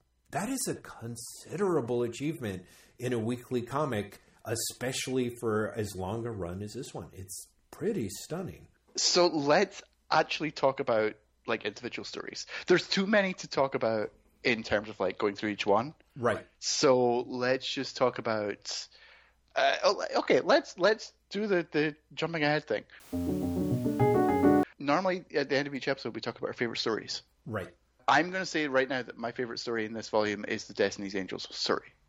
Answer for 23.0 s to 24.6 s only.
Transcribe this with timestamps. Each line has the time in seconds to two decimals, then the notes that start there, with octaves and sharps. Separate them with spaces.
23.13 F2
23.27 D3 F#3
23.42 F2
23.56 D3 F#3
23.71 B2
23.84 A3 D4
23.99 B2 G#4
24.14 A3 D4 F#4
24.28 F#2 G#4
24.43 D3 G#3 D4 F#4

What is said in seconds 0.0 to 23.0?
that is a considerable achievement in a weekly comic, especially for as long a run as this one. It's pretty stunning. So let's actually talk about like individual stories. There's too many to talk about in terms of like going through each one. Right. So let's just talk about. Uh, oh, okay, let's let's do the the jumping ahead thing.